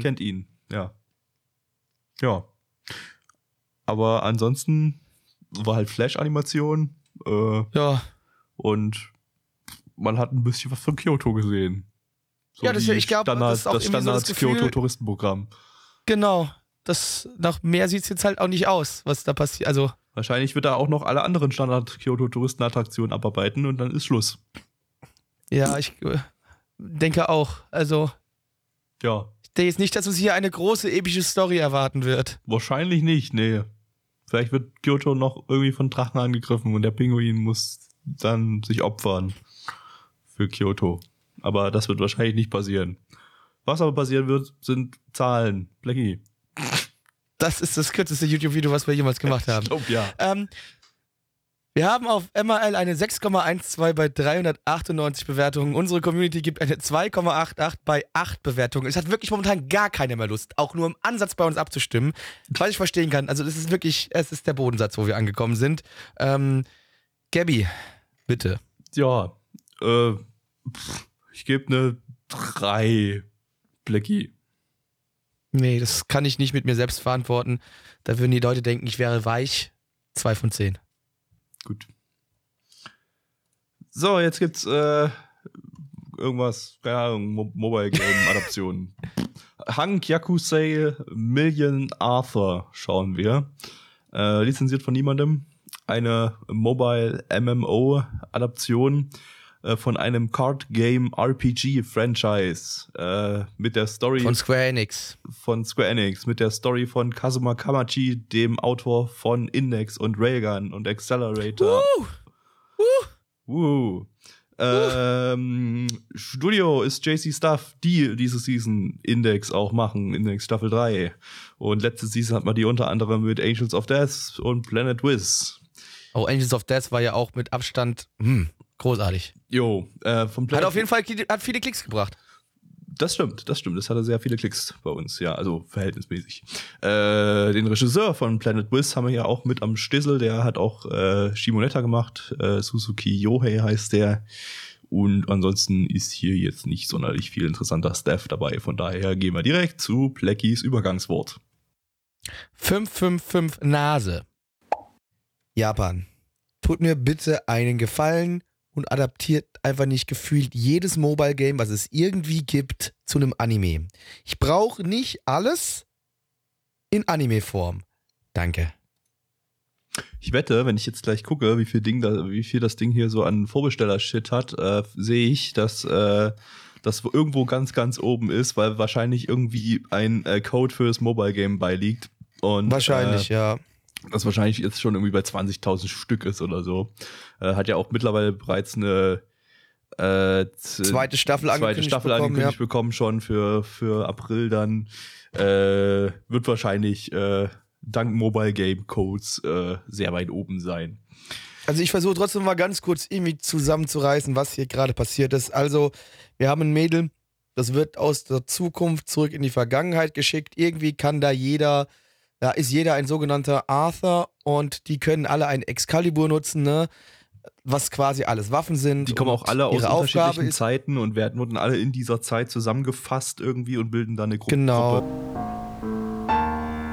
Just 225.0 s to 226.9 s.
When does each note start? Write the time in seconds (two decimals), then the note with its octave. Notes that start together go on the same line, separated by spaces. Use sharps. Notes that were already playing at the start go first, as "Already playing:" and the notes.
Already playing: C2 C3 D#3
225.35 A1
225.83 A2
226.29 D#2 A5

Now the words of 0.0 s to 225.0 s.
kennt ihn. Ja. Ja. Aber ansonsten war halt Flash-Animation, äh, Ja. und man hat ein bisschen was von Kyoto gesehen. So Ja, das- die ich glaub, Standard, das ist auch das irgendwie so das Standard-Kyoto-Touristenprogramm. Genau. Das, nach mehr sieht's jetzt halt auch nicht aus, was da passiert. Also, Wahrscheinlich wird er auch noch alle anderen Standard-Kyoto-Touristenattraktionen abarbeiten und dann ist Schluss. ja, ich äh, denke auch. Also, Ja, ich denke jetzt nicht, dass uns hier eine große epische Story erwarten wird. wahrscheinlich nicht, nee. Vielleicht wird Kyoto noch irgendwie von Drachen angegriffen und der Pinguin muss dann sich opfern für Kyoto. Aber das wird wahrscheinlich nicht passieren. Was aber passieren wird, sind Zahlen. Blackie. Das ist das kürzeste YouTube-Video, was wir jemals gemacht haben. Ich glaub, ja. Ähm, wir haben auf MRL eine 6,12 bei 398 Bewertungen. Unsere Community gibt eine 2,88 bei 8 Bewertungen. Es hat wirklich momentan gar keiner mehr Lust, auch nur im Ansatz bei uns abzustimmen. Was ich verstehen kann. Also, das ist wirklich, es ist der Bodensatz, wo wir angekommen sind. Ähm, Gabby, bitte. Ja, Äh, ich gebe eine 3 Blackie. Nee, das kann ich nicht mit mir selbst verantworten. Da würden die Leute denken, ich wäre weich. Zwei von zehn. Gut. So, jetzt gibt's äh, irgendwas, keine Ahnung, Mo Mobile Game Adaptionen. Hank Yakusei Million Arthur schauen wir. Äh, lizenziert von niemandem. Eine Mobile MMO Adaption äh, von einem Card Game RPG Franchise äh, mit der Story Von Square Enix. von Square Enix mit der Story von Kazuma Kamachi, dem Autor von Index und Railgun und Accelerator. Woo. Ähm, Studio ist JC Stuff, die diese Season Index auch machen, Index Staffel 3. Und letzte Season hat man die unter anderem mit Angels of Death und Planet Wiz. Oh, Angels of Death war ja auch mit Abstand hm, großartig. Jo, äh, vom Hat Planet auf jeden Fall hat viele Klicks gebracht. Das stimmt, das stimmt. Das hatte sehr viele Klicks bei uns, ja, also verhältnismäßig. Äh, den Regisseur von Planet Wiz haben wir ja auch mit am Stissel. Der hat auch äh, Shimonetta gemacht. Äh, Suzuki Yohei heißt der. Und ansonsten ist hier jetzt nicht sonderlich viel interessanter Staff dabei. Von daher gehen wir direkt zu Blackies Übergangswort. 555 Nase. Japan. Tut mir bitte einen Gefallen und adaptiert einfach nicht gefühlt jedes Mobile Game, was es irgendwie gibt, zu einem Anime. Ich brauche nicht alles in Anime-Form. Danke. Ich wette, wenn ich jetzt gleich gucke, wie viel Ding da, wie viel das Ding hier so an Vorbesteller-Shit hat, äh, sehe ich, dass äh, das irgendwo ganz, ganz oben ist, weil wahrscheinlich irgendwie ein äh, Code fürs Mobile Game beiliegt. Und, Wahrscheinlich, äh, ja. Das wahrscheinlich jetzt schon irgendwie bei 20.000 Stück ist oder so. Äh, hat ja auch mittlerweile bereits eine äh, Zweite Staffel zweite angekündigt Staffel bekommen, angekündigt bekommen schon für, für April dann. Äh, wird wahrscheinlich äh, dank Mobile Game Codes äh, sehr weit oben sein. Also ich versuche trotzdem mal ganz kurz irgendwie zusammenzureißen, was hier gerade passiert ist. Also, wir haben ein Mädel, das wird aus der Zukunft zurück in die Vergangenheit geschickt. Irgendwie kann da jeder, da ist jeder ein sogenannter Arthur und die können alle ein Excalibur nutzen, ne? Was quasi alles Waffen sind. Die kommen auch alle aus Aufgabe unterschiedlichen ist, Zeiten und werden wurden alle in dieser Zeit zusammengefasst irgendwie und bilden dann eine Gru Genau.